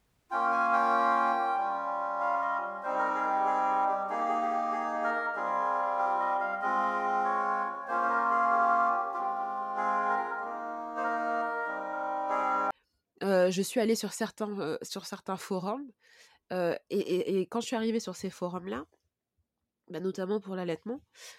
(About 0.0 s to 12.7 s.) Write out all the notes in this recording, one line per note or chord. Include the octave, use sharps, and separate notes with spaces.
A#3 C#4 F4 G5
G#5
G5
G3 C#4 F4
F5
D#5
G3 C4 D#4 C5
A#4
G#4
G4
G#4
G4
A#3 D#4 G#4
G4
G#4
G4
G#4
A#4
G3 C4 F4 G#4
G4
D#5
F5
G#3 C4 F4 D#5
C#5
A#3 C#4 F4 C5
C5
A#4
G#4
G4
G#3 C4 F4 G4
G#4
A#4
A#3 D#4
C5
A#4
G3 C4 D#4
G#4